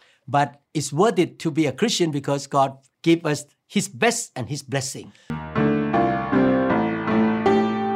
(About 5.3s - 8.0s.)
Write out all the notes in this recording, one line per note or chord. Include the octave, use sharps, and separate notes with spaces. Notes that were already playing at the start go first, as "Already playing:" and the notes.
Already playing: D#2
D3 A3
C2 F4
C3 G3 C4
A1
A2 A3
A2 G4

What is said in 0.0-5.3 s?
But it's worth it to be a Christian because God gave us His best and His blessing.